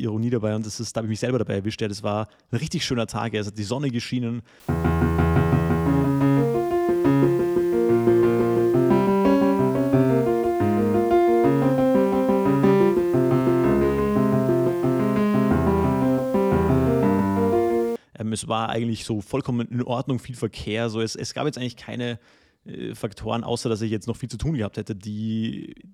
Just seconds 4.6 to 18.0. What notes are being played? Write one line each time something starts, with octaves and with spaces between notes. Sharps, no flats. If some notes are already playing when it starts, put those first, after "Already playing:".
E2
E2
E2
E2
E2
E2
E2
C#3
C#3
C#3
A#3
F4
F4
F3
C#3
F3
F3
F3
A#3
A#2
F3
A#2
F3
F3
C3
G3
G3
C#4
G3
C3
C#4
C3
A#3
F4
F4
G#2
A#3
F4
F4
A#3
C#3
C4
C4
G3
C4
G3
C#3
G3
F3
F3
C3
C3
F3
C#2
G#3
G#3
C3
C3
F3
F3
C3
G#3
G#3
C3
E2
G3
C3
C4
C4
G3
E2
C3
A#3
G2
G2
A#3
F4
A#3